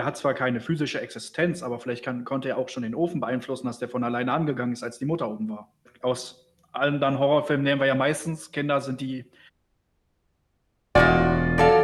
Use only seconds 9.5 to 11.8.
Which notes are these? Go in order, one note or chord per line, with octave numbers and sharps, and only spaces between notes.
E1 E2 A2 F4 F#4 D5 D#5 G#5
F#3 A4 D5 F5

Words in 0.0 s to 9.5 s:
hat zwar keine physische Existenz, aber vielleicht kann, konnte er auch schon den Ofen beeinflussen, dass der von alleine angegangen ist, als die Mutter oben war. Aus allen dann Horrorfilmen nehmen wir ja meistens, Kinder sind die